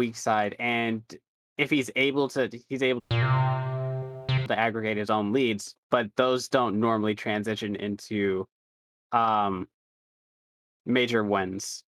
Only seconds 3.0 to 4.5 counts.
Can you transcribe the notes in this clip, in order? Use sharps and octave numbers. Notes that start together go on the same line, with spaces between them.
A#2
C3
C3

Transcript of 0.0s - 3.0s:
weak side, and if he's able to, he's able